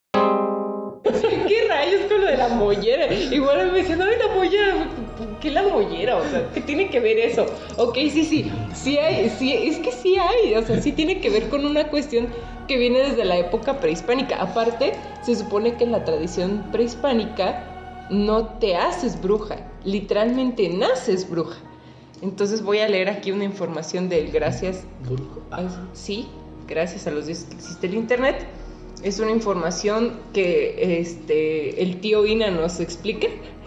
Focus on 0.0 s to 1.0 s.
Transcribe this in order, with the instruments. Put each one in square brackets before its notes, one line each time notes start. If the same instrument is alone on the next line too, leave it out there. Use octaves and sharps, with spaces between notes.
[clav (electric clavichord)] G3 G#3 C4 G#4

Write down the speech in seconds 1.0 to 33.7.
¿Qué rayos con lo de la mollera? Igual me dicen, ay, la mollera, ¿qué la mollera? O sea, ¿qué tiene que ver eso? Ok, sí, sí, sí hay, sí, es que sí hay, o sea, sí tiene que ver con una cuestión que viene desde la época prehispánica. Aparte, se supone que en la tradición prehispánica no te haces bruja, literalmente naces bruja. Entonces voy a leer aquí una información del gracias. sí, gracias a los dioses que existe el internet. Es una información que este, el tío Ina nos explica.